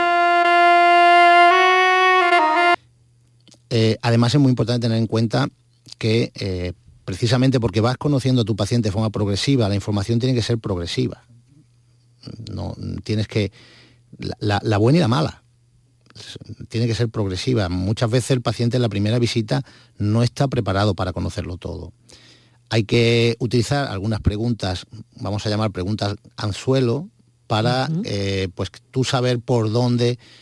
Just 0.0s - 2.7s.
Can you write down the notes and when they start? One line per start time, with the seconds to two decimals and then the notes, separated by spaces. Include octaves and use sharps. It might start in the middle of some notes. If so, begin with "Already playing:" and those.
Already playing: F4
0.44 F4
1.51 F#4
2.21 F4
2.31 F4
2.39 D#4
2.56 F4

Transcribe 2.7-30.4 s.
Eh, además es muy importante tener en cuenta que eh, precisamente porque vas conociendo a tu paciente de forma progresiva, la información tiene que ser progresiva. No, tienes que. La, la, buena y la mala. Tiene que ser progresiva. Muchas veces el paciente en la primera visita no está preparado para conocerlo todo hay que utilizar algunas preguntas, vamos a llamar preguntas anzuelo, para eh, pues tú saber por dónde